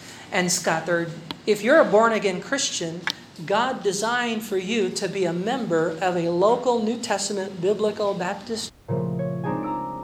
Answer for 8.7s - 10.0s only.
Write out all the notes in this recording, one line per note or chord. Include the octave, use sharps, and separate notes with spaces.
A#2 C#3 F3 A3
C#5
G#3 C4 D4 D#4 G#4 G#5
A#5 D6 E6 D7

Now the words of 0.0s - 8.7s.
and scattered. If you're a born again Christian, God designed for you to be a member of a local New Testament Biblical Baptist